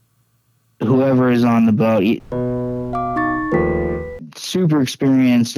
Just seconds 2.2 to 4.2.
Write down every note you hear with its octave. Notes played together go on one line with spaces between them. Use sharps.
B2 B4
F5 D6
D#4 C#6 A6
D#2 F3 A3 B4 B6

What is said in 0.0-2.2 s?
whoever is on the boat